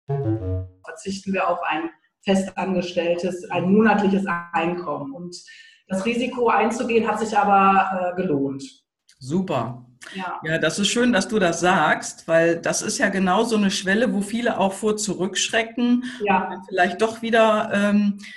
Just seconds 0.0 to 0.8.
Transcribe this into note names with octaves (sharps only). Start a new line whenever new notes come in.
C#3
A2
F#2